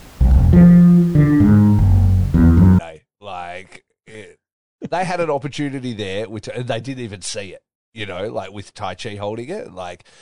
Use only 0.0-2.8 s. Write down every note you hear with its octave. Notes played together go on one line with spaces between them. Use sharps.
C2
E1
F3
D3
G#2
F#1
E2
F#2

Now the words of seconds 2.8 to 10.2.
Eh? Like it, they had an opportunity there, which and they didn't even see it. You know, like with Taichi holding it, like